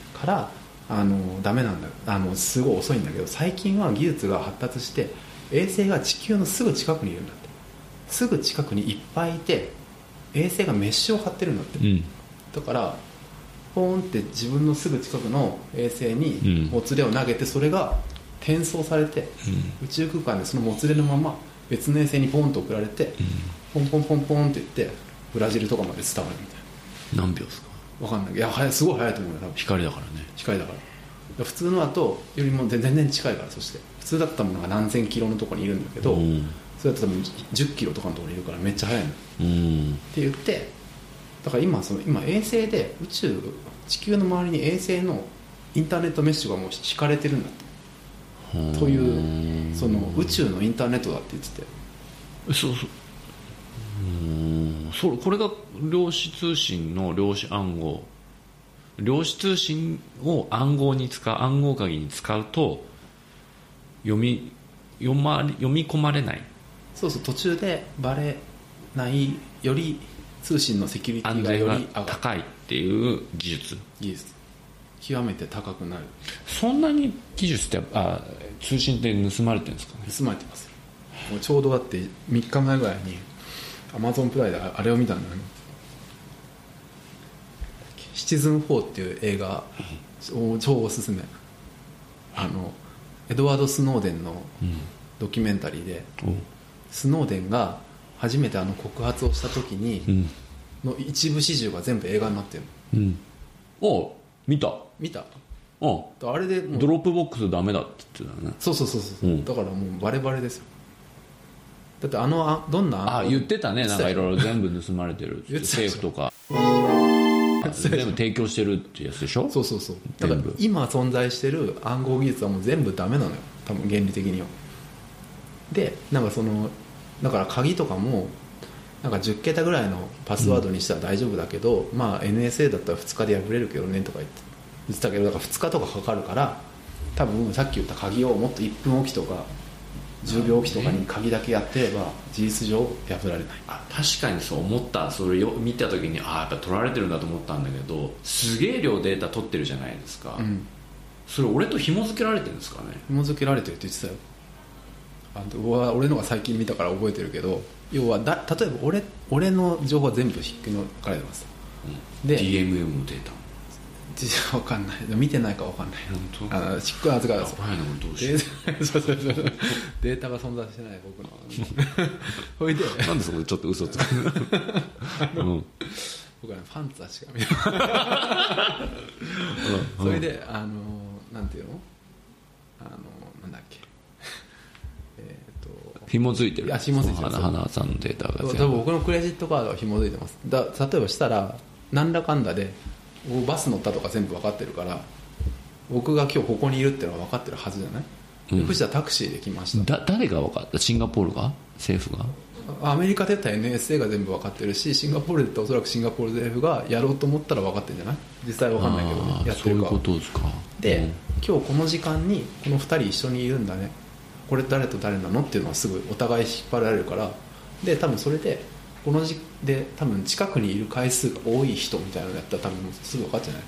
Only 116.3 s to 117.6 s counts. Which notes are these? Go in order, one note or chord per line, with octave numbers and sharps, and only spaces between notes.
B2 D3 G#4 B4
A#3 D#4 G4 A5 C6